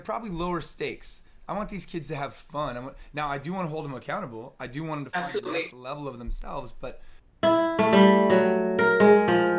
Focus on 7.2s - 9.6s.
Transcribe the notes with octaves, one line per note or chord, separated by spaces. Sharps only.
E4
A3
G3
F#3
A#4
G#3
F3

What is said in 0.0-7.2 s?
probably lower stakes. I want these kids to have fun. I want, now, I do want to hold them accountable. I do want them to find the next level of themselves, but